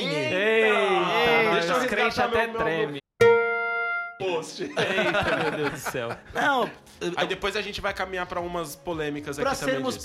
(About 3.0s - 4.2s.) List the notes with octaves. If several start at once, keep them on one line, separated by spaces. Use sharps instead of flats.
A#4 F5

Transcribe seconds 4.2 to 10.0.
meu post. Eita, meu Deus do céu. Não, Aí depois a gente vai caminhar pra umas polêmicas Pra aqui também sermos, disso.